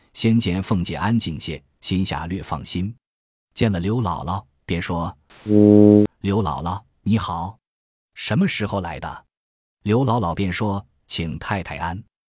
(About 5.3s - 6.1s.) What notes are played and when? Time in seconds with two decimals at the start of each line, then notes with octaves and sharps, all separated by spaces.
5.48 G#2